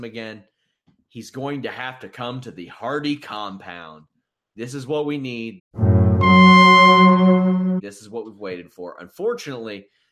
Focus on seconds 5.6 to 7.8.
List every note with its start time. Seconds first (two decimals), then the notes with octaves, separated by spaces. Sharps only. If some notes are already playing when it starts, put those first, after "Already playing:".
5.76 F#2 A2
6.23 F#3 C6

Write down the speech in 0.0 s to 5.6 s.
again, he's going to have to come to the Hardy compound. This is what we need.